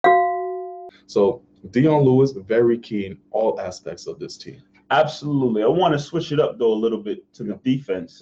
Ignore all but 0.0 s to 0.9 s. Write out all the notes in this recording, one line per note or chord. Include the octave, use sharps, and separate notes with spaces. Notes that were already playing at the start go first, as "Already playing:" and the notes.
F#4 F5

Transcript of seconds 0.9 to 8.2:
So Dion Lewis very key in all aspects of this team. Absolutely. I want to switch it up though a little bit to the defense.